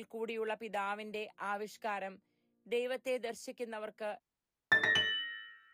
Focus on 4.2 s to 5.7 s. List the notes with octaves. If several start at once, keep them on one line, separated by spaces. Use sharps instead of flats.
A6
A#6
F#7